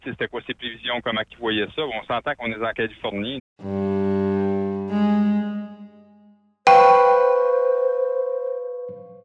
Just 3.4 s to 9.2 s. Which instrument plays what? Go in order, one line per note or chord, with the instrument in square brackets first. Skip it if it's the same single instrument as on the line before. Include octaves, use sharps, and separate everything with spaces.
[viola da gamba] G2
G#3
[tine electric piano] B4 F5 C#6 [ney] C5 [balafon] G5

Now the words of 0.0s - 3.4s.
C'était quoi ses prévisions, comment il voyait ça. On s'entend qu'on est en Californie.